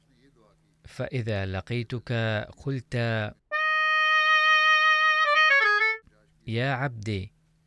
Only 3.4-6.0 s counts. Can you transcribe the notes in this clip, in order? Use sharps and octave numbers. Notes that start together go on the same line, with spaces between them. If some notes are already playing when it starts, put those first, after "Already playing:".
D#5
D5
D#5
C#5
A4
G#4
A4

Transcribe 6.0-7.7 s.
يا عبدي